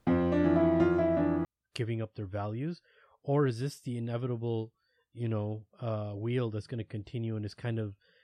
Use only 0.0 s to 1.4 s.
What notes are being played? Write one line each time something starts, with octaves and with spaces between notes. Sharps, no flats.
F2 C4
D4
E3
E4
F2 F4
E4
E3 D4